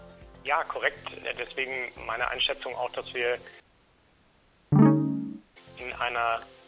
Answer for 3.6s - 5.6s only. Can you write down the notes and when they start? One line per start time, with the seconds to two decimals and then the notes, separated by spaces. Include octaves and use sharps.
4.72 D3
4.75 G3
4.79 A3
4.82 D#4
4.85 C#4